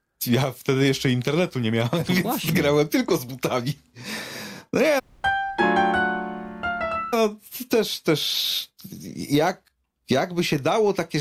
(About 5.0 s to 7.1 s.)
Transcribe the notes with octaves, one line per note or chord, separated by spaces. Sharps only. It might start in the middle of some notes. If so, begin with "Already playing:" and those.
G5 G6
F#3 A3 D4 F4 G#5 G#6
G5 G6
F#5 F#6
F5 F6
E5 E6
E6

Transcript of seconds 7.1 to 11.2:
no też, też jak jakby się dało takie